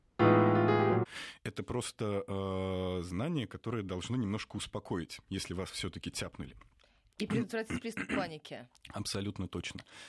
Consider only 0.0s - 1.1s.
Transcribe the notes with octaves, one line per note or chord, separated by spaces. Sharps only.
A2 E3 G#3 B3 D#4 F4
F4
G#4
G4
A#2 F#3